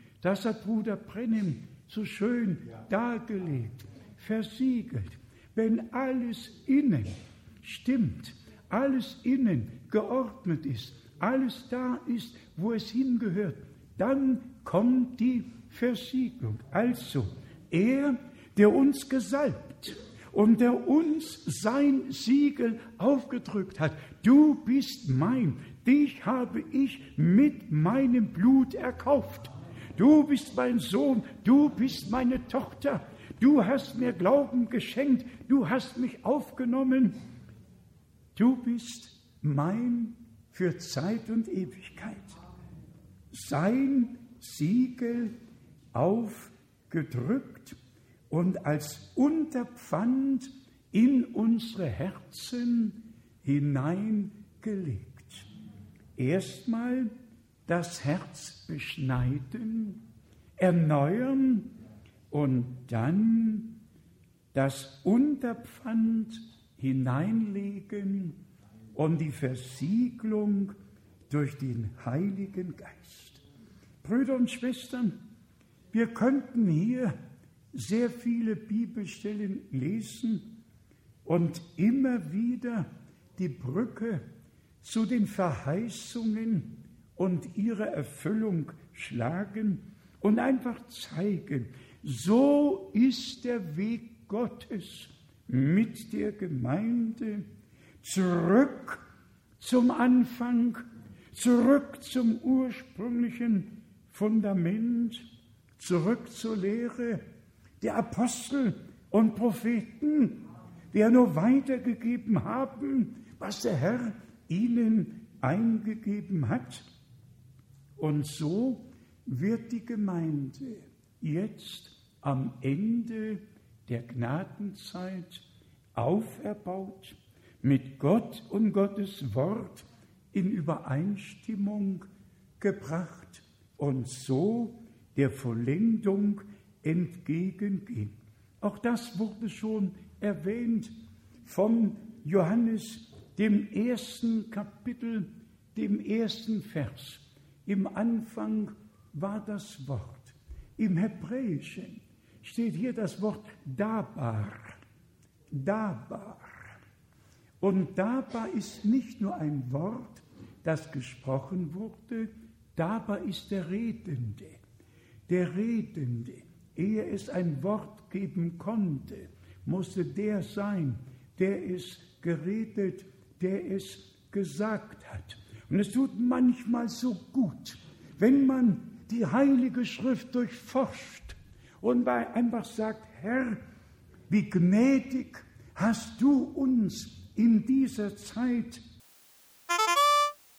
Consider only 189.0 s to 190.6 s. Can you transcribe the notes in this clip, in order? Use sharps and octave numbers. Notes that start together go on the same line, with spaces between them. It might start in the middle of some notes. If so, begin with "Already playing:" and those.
F4
A4
F4
D5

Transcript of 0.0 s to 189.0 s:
Das hat Bruder Brennim so schön dargelegt, versiegelt. Wenn alles innen stimmt, alles innen geordnet ist, alles da ist, wo es hingehört, dann kommt die Versiegelung. Also, er, der uns gesalbt und der uns sein Siegel aufgedrückt hat, du bist mein, dich habe ich mit meinem Blut erkauft. Du bist mein Sohn, du bist meine Tochter, du hast mir Glauben geschenkt, du hast mich aufgenommen, du bist mein für Zeit und Ewigkeit. Sein Siegel aufgedrückt und als Unterpfand in unsere Herzen hineingelegt. Erstmal das Herz beschneiden, erneuern und dann das Unterpfand hineinlegen und die Versiegelung durch den Heiligen Geist. Brüder und Schwestern, wir könnten hier sehr viele Bibelstellen lesen und immer wieder die Brücke zu den Verheißungen und ihrer Erfüllung schlagen und einfach zeigen, so ist der Weg Gottes mit der Gemeinde zurück zum Anfang, zurück zum ursprünglichen Fundament, zurück zur Lehre der Apostel und Propheten, die ja nur weitergegeben haben, was der Herr ihnen eingegeben hat. Und so wird die Gemeinde jetzt am Ende der Gnadenzeit auferbaut mit Gott und Gottes Wort in Übereinstimmung gebracht und so der Vollendung entgegengehen. Auch das wurde schon erwähnt vom Johannes, dem ersten Kapitel, dem ersten Vers. Im Anfang war das Wort. Im Hebräischen steht hier das Wort Dabar. Dabar. Und dabei ist nicht nur ein Wort, das gesprochen wurde, dabei ist der Redende, der Redende, ehe es ein Wort geben konnte, musste der sein, der es geredet, der es gesagt hat. Und es tut manchmal so gut, wenn man die Heilige Schrift durchforscht und einfach sagt, Herr, wie gnädig hast du uns in dieser Zeit